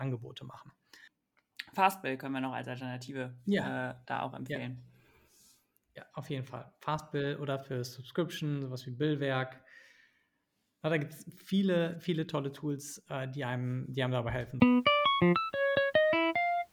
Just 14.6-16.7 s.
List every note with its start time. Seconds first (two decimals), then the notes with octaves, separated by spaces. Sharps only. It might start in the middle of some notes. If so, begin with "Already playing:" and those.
14.62 B3
14.87 D5
15.06 C#6
15.22 F3
15.36 E6
15.54 C#5
15.77 C#5
15.95 D#5
16.13 E4
16.35 F5